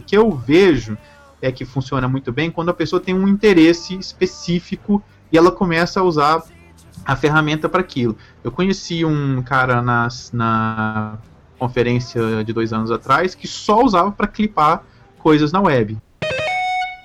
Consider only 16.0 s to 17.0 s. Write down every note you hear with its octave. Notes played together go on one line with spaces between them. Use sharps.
D#5
C5
D#5
F#5